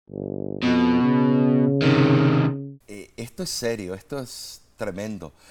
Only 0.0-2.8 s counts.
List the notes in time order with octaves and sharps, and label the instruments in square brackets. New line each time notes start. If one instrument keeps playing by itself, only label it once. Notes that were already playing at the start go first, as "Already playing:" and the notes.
[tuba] G1
[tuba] F2 [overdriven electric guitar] B2
[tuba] C#3
[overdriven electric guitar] C3 D#3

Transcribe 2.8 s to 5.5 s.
Eh, esto es serio, esto es tremendo.